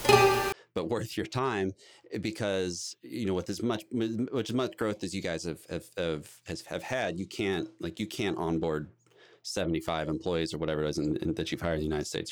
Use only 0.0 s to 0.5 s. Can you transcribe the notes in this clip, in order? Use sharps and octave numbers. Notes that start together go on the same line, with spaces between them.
D4 G4 G#4